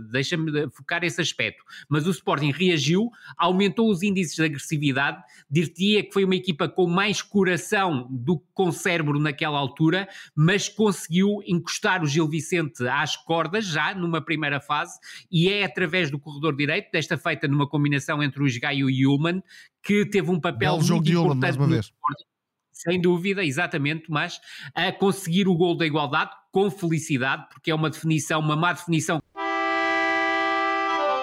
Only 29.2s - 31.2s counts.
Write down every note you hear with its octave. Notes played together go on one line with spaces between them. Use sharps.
E4 G4
E4
D4
C4